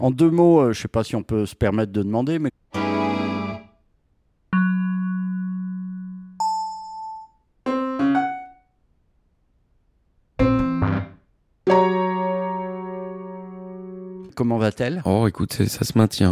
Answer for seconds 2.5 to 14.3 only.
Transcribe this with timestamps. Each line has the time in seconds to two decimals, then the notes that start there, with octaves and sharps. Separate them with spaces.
2.74 G2 A3 B3 C#4 D#4 E4 G#4 D6
4.53 F#3
6.40 A5
7.66 C4
7.99 C#3
8.15 F#5
10.39 A#1 C4
10.59 E3
10.82 G2
11.67 F#3 G4 C#5 A#5